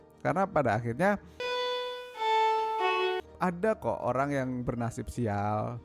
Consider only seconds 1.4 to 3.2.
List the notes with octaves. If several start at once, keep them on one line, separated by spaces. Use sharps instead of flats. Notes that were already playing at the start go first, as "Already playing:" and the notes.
Already playing: B4
A4
F#4